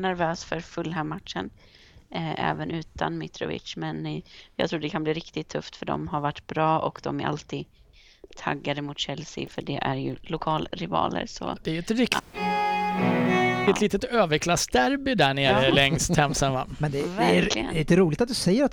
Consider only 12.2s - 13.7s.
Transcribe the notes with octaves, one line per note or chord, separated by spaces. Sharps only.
F#3 G#4
B2 E3 F#3
F#4